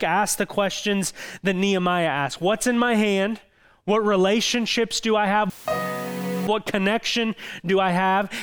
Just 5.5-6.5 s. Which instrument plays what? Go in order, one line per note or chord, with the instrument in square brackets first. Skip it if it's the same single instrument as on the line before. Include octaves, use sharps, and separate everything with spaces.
[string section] C#3 F#3 B3 [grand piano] D#5